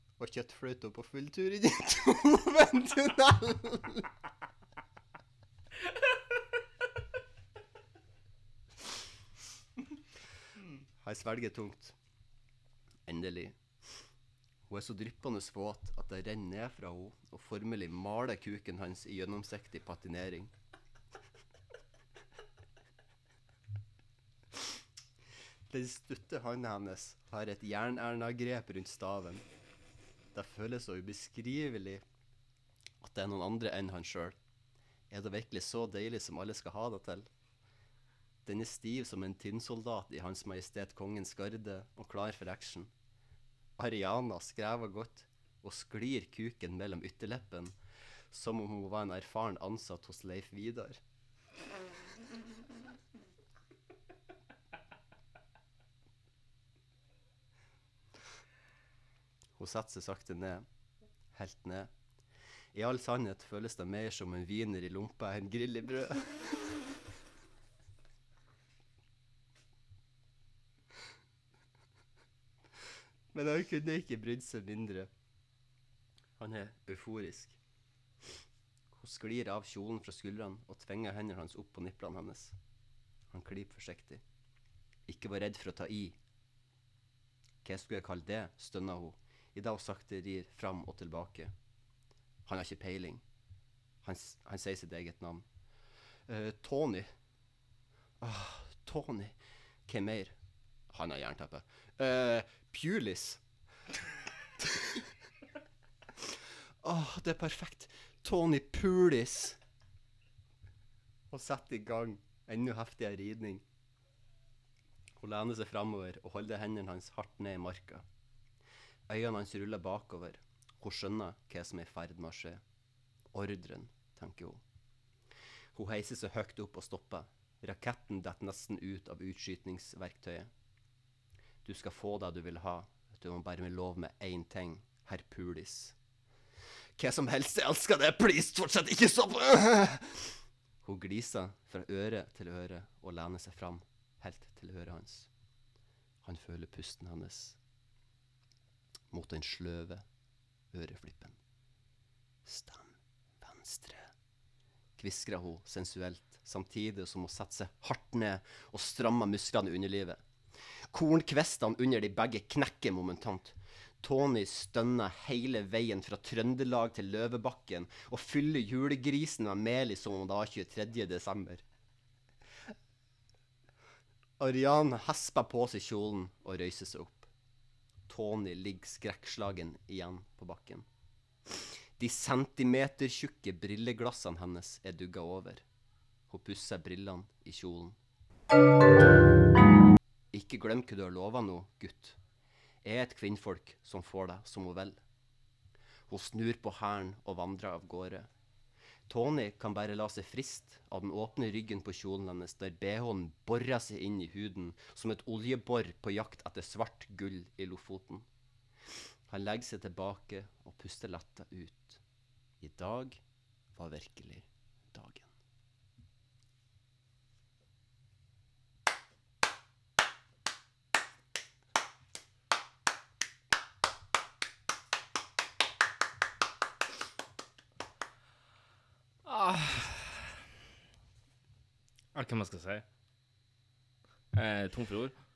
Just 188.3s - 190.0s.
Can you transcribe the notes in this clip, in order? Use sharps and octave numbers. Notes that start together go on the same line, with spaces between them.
C#3 D4 B4 C#5 D#5 A5
G#2 D3 G4 A#4 B4 A6
D#2 D#3 F3 F4 F#6 G6
G2 F3 F#3 G#3 A#3 D#4